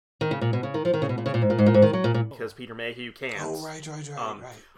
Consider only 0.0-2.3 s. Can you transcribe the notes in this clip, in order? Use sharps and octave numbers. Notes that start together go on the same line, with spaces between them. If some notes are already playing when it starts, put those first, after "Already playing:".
D#3
C#3
A#2
B2
C#3
D#3
F3
D#3
C#3
B2
A#2
C#3
A#2
G#2
A#2
G#2
A#2
G#2
D#3
F#3
A#2
A#2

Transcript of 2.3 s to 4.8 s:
because Peter Mayhew can't. Oh, right, right, right, Um, right.